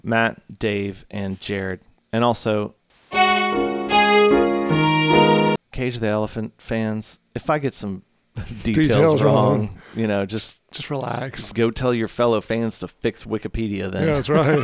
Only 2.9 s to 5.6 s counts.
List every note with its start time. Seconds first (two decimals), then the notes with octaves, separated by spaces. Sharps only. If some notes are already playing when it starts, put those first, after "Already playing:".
3.13 G#3 F#4
3.52 C#4 F4 A#4
3.92 G#3 G#4
4.31 C#4 F4 A#4
4.70 D#3 A#4
5.10 G#3 B3 F4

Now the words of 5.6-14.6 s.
Cage the Elephant fans. If I get some details, Details wrong. wrong. You know, just Just relax. go tell your fellow fans to fix Wikipedia then. Yeah, that's right.